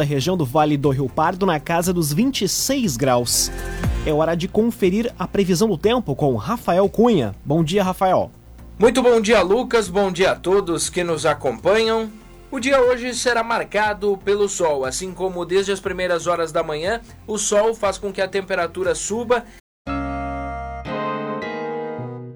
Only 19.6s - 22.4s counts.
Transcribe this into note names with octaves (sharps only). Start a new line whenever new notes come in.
C2 A#3 C#4 D#5 F5 E6
D3 G#3 A3 C4 C5 D#5 F#5
D#3 A#3 B3 D#4 G#4 B6
B2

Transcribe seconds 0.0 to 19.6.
região do Vale do Rio Pardo na casa dos 26 graus. É hora de conferir a previsão do tempo com Rafael Cunha. Bom dia, Rafael. Muito bom dia, Lucas. Bom dia a todos que nos acompanham. O dia hoje será marcado pelo sol, assim como desde as primeiras horas da manhã, o sol faz com que a temperatura suba